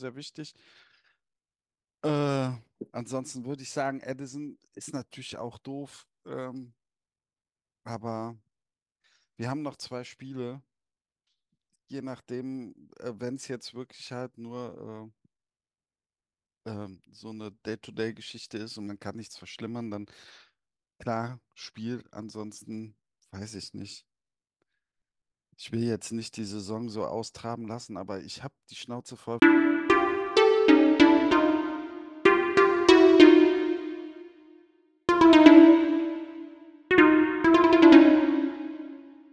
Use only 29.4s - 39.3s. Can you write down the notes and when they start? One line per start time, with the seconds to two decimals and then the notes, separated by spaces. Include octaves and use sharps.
29.42 D4 E4
29.90 F4 G4
30.37 G4 A4
30.68 C#4 D#4
31.00 D4 E4
31.31 D#4 F4
32.25 F4 G4
32.57 F4 G4
32.89 E4 F#4
33.20 D#4 F4
35.09 F4
35.21 E4
35.33 D#4
35.46 D4 E4
36.91 F#4
36.98 D#4 F4
37.44 E4
37.54 F4
37.64 E4
37.73 F4
37.82 D4 E4
37.92 C#4 D#4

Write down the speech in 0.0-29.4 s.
sehr wichtig. Äh, ansonsten würde ich sagen, Addison ist natürlich auch doof, ähm, aber wir haben noch zwei Spiele. Je nachdem, äh, wenn es jetzt wirklich halt nur äh, ähm, so eine Day-to-Day-Geschichte ist und man kann nichts verschlimmern, dann klar, Spiel. Ansonsten weiß ich nicht. Ich will jetzt nicht die Saison so austraben lassen, aber ich habe die Schnauze voll